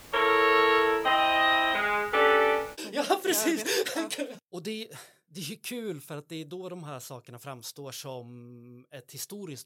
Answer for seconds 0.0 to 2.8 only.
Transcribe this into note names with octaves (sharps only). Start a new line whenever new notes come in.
E4 A4 A#4 C#5
C4 E4 D#5
G#3
C#4 D4 G4 A4 B4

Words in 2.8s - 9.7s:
ja, precis. Ja. Och det, det är kul för att det är då de här sakerna framstår som ett historiskt